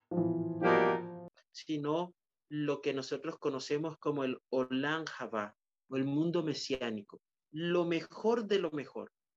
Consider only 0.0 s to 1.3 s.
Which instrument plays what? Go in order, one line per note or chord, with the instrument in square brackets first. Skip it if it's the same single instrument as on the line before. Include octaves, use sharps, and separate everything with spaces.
[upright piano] F3
E3
[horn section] B2 G3 A#3 D#4 G4 [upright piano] F3